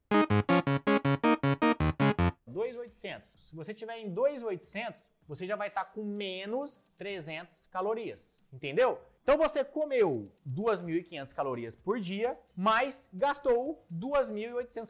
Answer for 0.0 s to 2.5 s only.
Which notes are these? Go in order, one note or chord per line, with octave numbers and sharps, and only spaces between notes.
G#3 D#4
G#2
F3 C#4
C#3
G#3 C#4
C#3
A#3 D#4
C#3
A#3 D#4
D#2
C#3 G#3
F2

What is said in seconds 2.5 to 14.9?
2.800. Se você tiver em 2.800, você já vai estar com menos 300 calorias. Entendeu? Então você comeu 2.500 calorias por dia, mas gastou 2.800